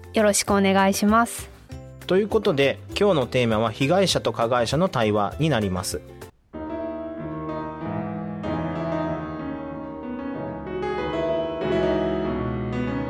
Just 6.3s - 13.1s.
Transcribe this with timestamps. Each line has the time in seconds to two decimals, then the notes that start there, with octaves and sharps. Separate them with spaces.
6.53 D#2 D#3 D#4
6.70 E4
7.17 D#2 D#3
7.49 D#4
7.81 G#2 E3
8.43 E2 C#3 E3 D#4
8.75 E4
8.92 D#4
9.08 D#2 D#3
9.39 C#4
9.71 D#2 D#3
10.03 B3
10.19 C#4
10.34 C#2 C#3 E3 D#4
10.67 F#4
10.82 G#4
10.98 D#2 D#3 B4
11.13 E4
11.30 E4
11.61 C#2 C#3 E3 F#4
11.72 E4
11.83 D#4
12.24 C#2 B2
12.73 B3
12.87 D#3 C#4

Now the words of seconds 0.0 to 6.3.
よろしくお願いします。ということで今日のテーマは被害者と加害者の対話になります